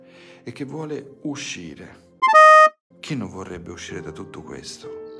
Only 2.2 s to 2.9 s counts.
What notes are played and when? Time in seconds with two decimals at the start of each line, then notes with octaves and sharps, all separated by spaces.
2.23 C6
2.28 A5
2.34 D#5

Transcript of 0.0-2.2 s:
e che vuole uscire.